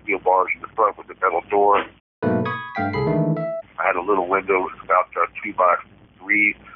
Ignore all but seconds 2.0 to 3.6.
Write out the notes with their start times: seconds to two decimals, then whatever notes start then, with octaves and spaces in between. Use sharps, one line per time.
2.23 G#2 B2 F#3 A3 A#3 B4
2.45 B5 C#6 D#6 G#6
2.75 G2 A3 F5 G5 B6
2.93 C2 G#4 A4 B5 C7
3.07 D#3 E3 G#3 A3 D4 E4
3.37 E5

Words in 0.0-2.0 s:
steel bars in the front with a metal door.